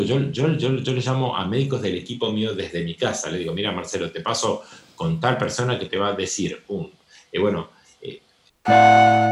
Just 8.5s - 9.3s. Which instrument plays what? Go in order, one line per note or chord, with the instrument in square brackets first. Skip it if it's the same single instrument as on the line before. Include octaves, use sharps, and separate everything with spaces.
[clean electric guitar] A2 D5 F5 [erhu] F#5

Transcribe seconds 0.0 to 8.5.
yo, yo, yo, le llamo a médicos del equipo mío desde mi casa. Le digo, mira Marcelo, te paso con tal persona que te va a decir, un, eh, bueno, eh,